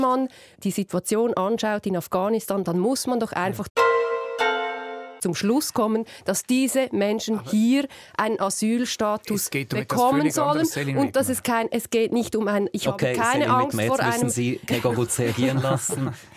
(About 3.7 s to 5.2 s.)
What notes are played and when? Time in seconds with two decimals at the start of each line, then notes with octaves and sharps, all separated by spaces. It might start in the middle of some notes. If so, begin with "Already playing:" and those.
3.77 A#4 C5 E5 C6
4.39 C4 A4 F5 F#5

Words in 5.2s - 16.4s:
zum Schluss kommen, dass diese Menschen Aber hier einen Asylstatus um bekommen sollen und dass es kein, es geht nicht um ein, ich okay, habe keine Angst Jetzt vor einem... Sie Gregor reagieren lassen.